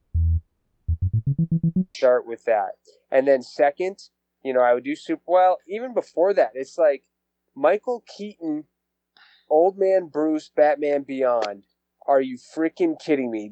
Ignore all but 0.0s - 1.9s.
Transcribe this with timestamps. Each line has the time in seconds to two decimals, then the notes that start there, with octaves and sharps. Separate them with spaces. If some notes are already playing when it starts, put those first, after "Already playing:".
0.15 E2
0.88 E2
1.02 F#2
1.13 A2
1.27 C#3
1.39 E3
1.52 E3
1.63 E3
1.76 F#3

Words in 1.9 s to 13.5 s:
start with that. And then second, you know, I would do super well, even before that, it's like Michael Keaton, Old Man Bruce, Batman Beyond. Are you freaking kidding me?